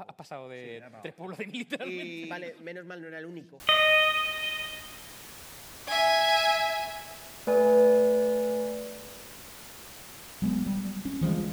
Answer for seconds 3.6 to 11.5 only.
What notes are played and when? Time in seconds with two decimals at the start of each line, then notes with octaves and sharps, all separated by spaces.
3.69 D#5
5.87 E5 G#5
7.47 A3 B4 D5 G#5
10.42 F#3 G#3 B3
10.66 G3
11.05 C#4
11.21 E3 F3 G3 G#3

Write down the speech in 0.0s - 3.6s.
Ha pasado Sí, de apagado. tres pueblos de literalmente. Y- Vale, menos mal no era el único.